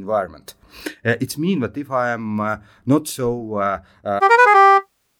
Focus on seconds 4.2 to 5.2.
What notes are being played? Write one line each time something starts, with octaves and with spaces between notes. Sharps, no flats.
G4
A#4
B4
G#4
G4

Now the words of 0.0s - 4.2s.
environment. it means that if I am not so